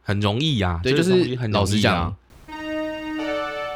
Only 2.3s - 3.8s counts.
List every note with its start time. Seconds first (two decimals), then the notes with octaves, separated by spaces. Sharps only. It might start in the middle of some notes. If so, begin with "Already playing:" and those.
2.48 D#4 A#5
3.18 A4 D5 F#5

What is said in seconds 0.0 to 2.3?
很容易呀。对，就是老实讲。